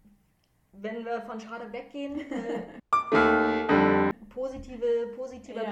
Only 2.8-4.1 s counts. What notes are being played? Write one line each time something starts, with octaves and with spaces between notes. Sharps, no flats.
D6
D#2 D#3 A3
F2 D3 G3